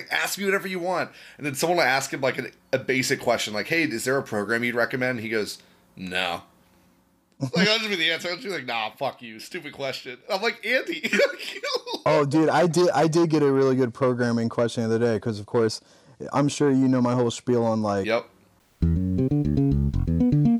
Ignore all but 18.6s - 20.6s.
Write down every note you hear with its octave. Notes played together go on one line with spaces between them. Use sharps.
E2
F#2
C3
D3
D2
C#3
C#2
F1
E2
B3
D3
A#3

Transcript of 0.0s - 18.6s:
Like, ask me whatever you want." And then someone will ask him like a, a basic question, like, "Hey, is there a program you'd recommend?" He goes, "No." like, I'll just be the answer. I'll just be like, "Nah, fuck you, stupid question." I'm like, Andy. Oh, dude, I did I did get a really good programming question the other day because of course I'm sure you know my whole spiel on like yep.